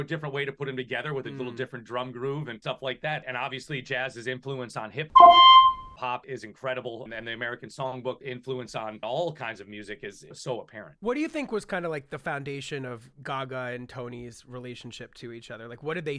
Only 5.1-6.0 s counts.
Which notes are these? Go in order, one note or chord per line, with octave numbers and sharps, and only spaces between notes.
C6
F5
C6